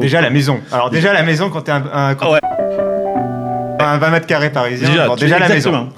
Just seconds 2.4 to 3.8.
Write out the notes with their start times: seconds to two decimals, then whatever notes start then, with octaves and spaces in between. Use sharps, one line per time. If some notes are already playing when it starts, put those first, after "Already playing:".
2.43 F#5
2.51 E5
2.59 G3 D5
2.77 G3 D5
2.86 E5
2.96 G3
3.05 G5
3.15 B2 F#5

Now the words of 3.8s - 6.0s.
t'as un 20 mètres carrés parisien. Déjà, déjà la maison.